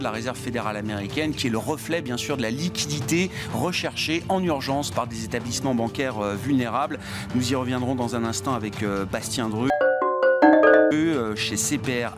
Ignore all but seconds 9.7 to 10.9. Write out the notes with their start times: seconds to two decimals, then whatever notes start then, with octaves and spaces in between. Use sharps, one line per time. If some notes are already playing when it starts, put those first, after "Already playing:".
Already playing: D5 F#5
9.81 C5
10.02 F#4
10.23 C5
10.42 D#4 D5 F#5
10.53 D#5
10.63 A4 C5 D5
10.74 D#5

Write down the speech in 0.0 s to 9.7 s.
de la Réserve fédérale américaine, qui est le reflet bien sûr de la liquidité recherchée en urgence par des établissements bancaires euh, vulnérables. Nous y reviendrons dans un instant avec euh, Bastien Dru